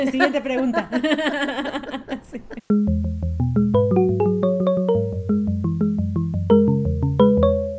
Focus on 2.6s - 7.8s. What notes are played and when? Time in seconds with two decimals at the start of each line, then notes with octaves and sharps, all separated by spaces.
2.70 G#3
2.87 E2
3.04 E2
3.23 E2
3.40 B2
3.56 G#3
3.74 G#2 B4
3.91 F#3
3.96 F#4
4.09 G#2
4.20 G#4
4.26 F#3
4.43 F#3 C#5
4.60 F#3
4.67 C#5
4.77 F#3
4.89 A#4
4.95 G#2
5.13 F#2
5.29 G#3
5.47 F#2
5.64 E3
5.81 G#3
5.99 F#2
6.16 E3
6.34 F#2
6.50 G#3 A#4
6.68 C#3
6.85 E2
7.03 C#3
7.20 G#3 B4
7.37 E2
7.43 C#5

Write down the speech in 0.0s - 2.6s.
siguiente pregunta.